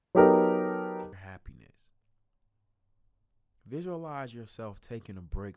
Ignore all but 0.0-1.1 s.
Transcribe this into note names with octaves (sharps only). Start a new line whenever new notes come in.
F#3 B3 D#4 G4 A4 A#4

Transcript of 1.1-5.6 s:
happiness. Visualize yourself taking a break